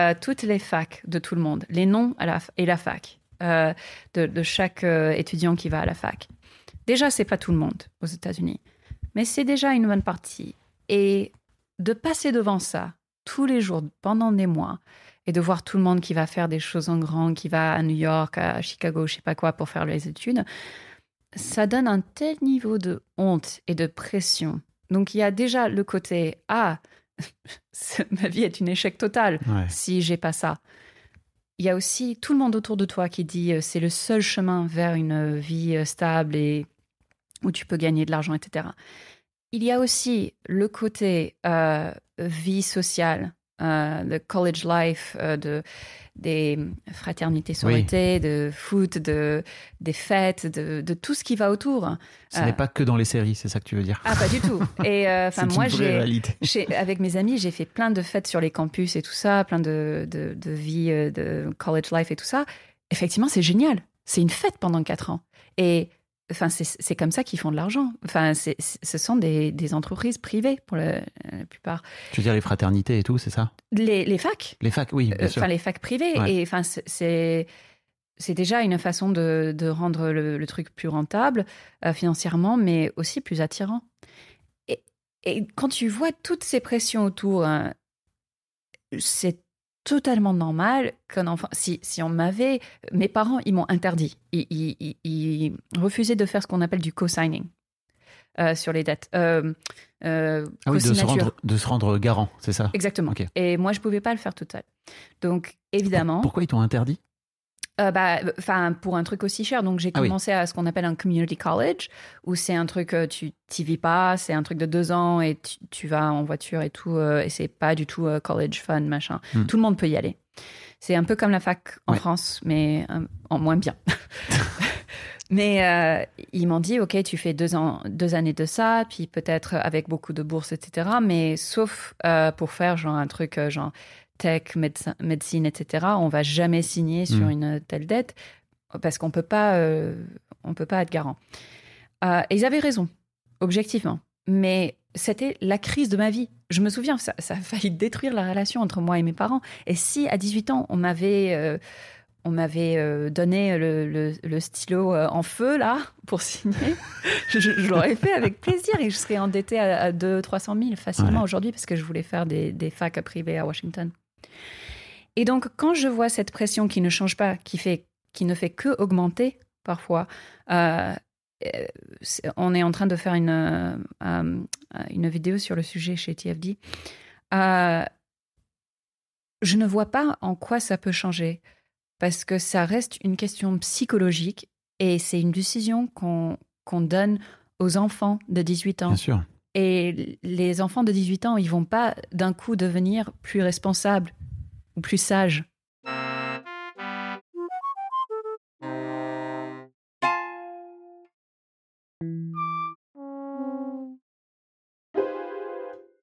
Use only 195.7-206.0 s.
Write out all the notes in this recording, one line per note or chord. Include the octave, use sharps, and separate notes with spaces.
C3 A#3 E6
F4
G3 B3
F4
F#5
C#6
G5
C6
A4
A4
C3 D#4
F4 F5 G#5 A5
E3
D6
C#4
C4
D#4 F4 G4 G#4 B4 C5